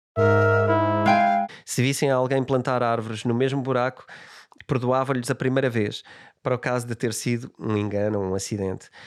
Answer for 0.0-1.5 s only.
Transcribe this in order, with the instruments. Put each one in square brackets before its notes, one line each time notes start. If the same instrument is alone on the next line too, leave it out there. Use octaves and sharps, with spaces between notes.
[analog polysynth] G#2 [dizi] A#4 [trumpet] E5
[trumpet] E4
[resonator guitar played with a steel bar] G#3 G5 G#5 [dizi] F5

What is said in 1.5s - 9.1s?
Se vissem alguém plantar árvores no mesmo buraco, perdoava-lhes a primeira vez, para o caso de ter sido um engano ou um acidente.